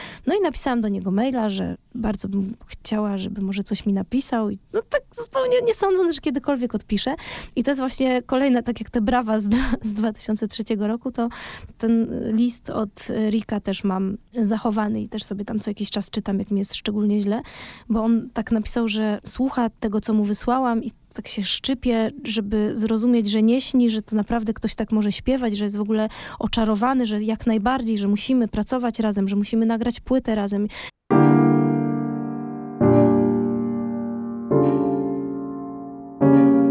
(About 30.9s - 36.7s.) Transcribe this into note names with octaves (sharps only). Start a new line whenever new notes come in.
D3 G3 A#3 E4 G4
A#2 G3 D4
C#3 G3 D4 F4 A4
C#3 G3 A#3 C#4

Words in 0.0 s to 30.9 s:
No i napisałam do niego maila, że bardzo bym chciała, żeby może coś mi napisał. I no tak zupełnie nie sądząc, że kiedykolwiek odpiszę. I to jest właśnie kolejne, tak jak te brawa z, z 2003 roku, to ten list od Rika też mam zachowany i też sobie tam co jakiś czas czytam, jak mi jest szczególnie źle, bo on tak napisał, że słucha tego, co mu wysłałam i tak się szczypie, żeby zrozumieć, że nie śni, że to naprawdę ktoś tak może śpiewać, że jest w ogóle oczarowany, że jak najbardziej, że musimy pracować razem, że musimy nagrać płytę razem.